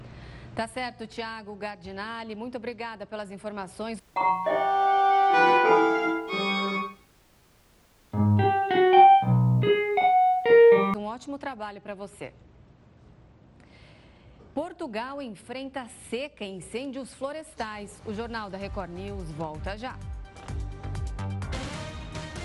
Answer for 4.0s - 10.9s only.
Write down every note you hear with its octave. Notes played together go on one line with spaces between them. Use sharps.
F#5 A#5 C#6
G4 D#5 E5 F#5 G5
F4 B4
E4 A4 F5 G#5 B5
G3 C#6 D#6
G#2
G4
F#4
G5
B1
G#4
F#5
A#4
G3